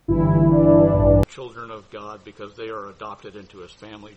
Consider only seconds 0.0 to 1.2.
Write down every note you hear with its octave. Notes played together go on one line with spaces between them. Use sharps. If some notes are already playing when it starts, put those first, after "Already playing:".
G1 G2 E3 E4
D4
A1 G2 E3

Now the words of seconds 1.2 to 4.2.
children of God because they are adopted into his family,